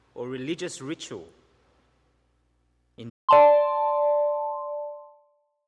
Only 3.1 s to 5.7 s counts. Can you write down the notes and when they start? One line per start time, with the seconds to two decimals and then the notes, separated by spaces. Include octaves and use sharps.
3.29 D5 A5 C6